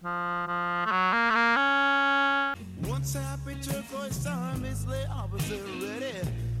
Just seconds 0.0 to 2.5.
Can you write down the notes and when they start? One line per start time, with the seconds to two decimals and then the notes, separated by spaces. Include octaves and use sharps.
0.04 F3
0.47 F3
0.86 A3
0.91 F#3
1.13 A#3
1.30 A3
1.35 A#3
1.56 C#4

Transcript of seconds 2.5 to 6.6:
Once happy turquoise armies lay opposite ready,